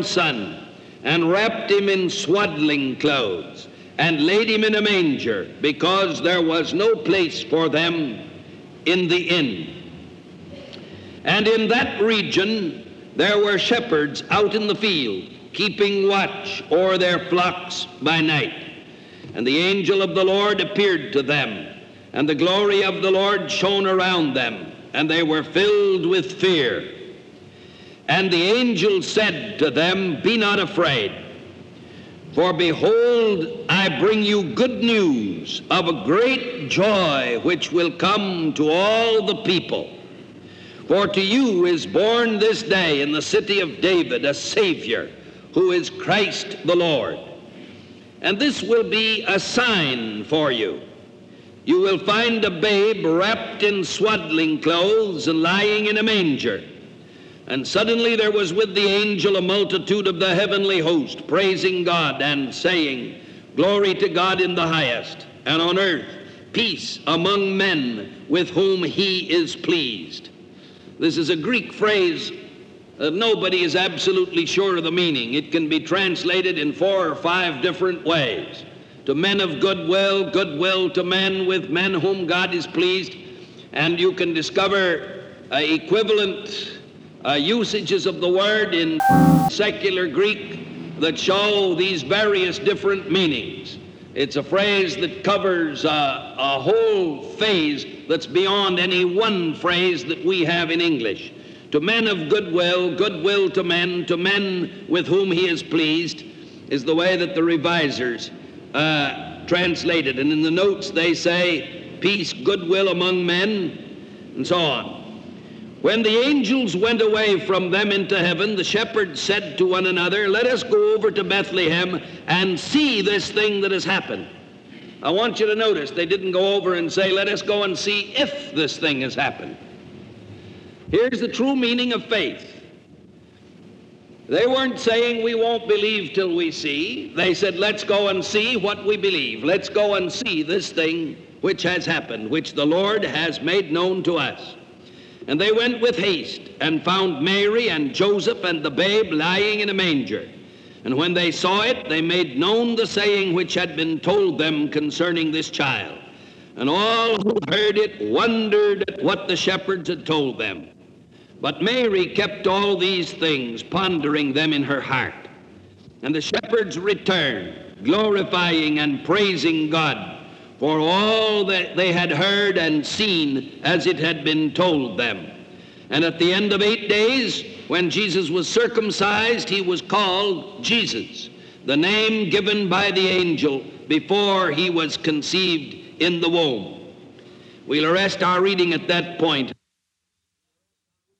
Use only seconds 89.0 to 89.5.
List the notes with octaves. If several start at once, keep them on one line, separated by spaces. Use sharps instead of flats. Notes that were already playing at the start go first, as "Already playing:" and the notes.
Already playing: G5
E2 D3 F#3 C4